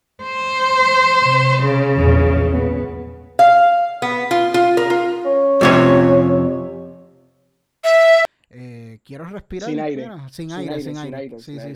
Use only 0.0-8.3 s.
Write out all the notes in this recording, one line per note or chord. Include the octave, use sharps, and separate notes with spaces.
C5
C3
C#3
A#1 E2
B3
F5
B3
F4
F4
A#4
F4
C#4
F2 C3 C#5
E5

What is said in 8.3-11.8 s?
eh, Quiero respirar. Sin aire. Sin, Sin aire, aire, sin sin aire. aire, Sí, sin sí, aire.